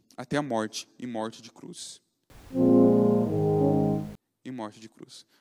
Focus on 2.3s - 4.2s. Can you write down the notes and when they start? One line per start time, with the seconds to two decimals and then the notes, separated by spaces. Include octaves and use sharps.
2.53 A#2 F3 G#3 C4
3.25 G#2 D#3 G#3
3.60 C#4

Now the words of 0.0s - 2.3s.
até a morte e morte de cruz.